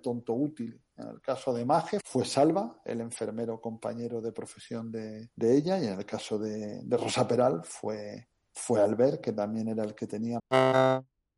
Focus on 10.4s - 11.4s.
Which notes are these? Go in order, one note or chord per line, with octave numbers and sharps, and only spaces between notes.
C3
C3